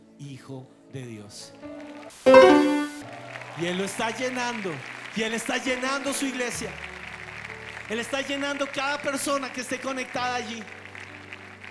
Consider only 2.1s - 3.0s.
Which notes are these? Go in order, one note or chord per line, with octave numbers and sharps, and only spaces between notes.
C4
C5
F#4
D4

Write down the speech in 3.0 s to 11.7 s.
Y Él lo está llenando. Y Él está llenando su iglesia. Él está llenando cada persona que esté conectada allí.